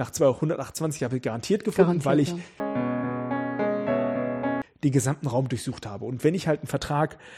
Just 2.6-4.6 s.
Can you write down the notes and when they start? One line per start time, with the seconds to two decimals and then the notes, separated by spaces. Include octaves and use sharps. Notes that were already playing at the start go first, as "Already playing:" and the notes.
Already playing: G#3 C#4 C#5
2.75 B2
3.03 B2
3.31 C#4
3.59 G#3
3.87 B2 C#5 E5
4.15 B2
4.43 C#4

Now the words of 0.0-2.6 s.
Nach 2 hoch 128 habe ich garantiert gefunden, Garantiert, weil ich ja.